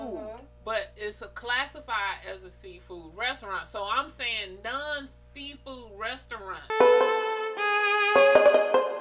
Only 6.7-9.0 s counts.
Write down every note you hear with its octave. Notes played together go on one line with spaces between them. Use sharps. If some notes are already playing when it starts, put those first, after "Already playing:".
Already playing: A4
B4
C5
G#4
C#5
D#5
D5
D#5
C5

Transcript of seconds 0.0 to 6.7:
Mhm. but it's a classified as a seafood restaurant. So I'm saying non seafood restaurant.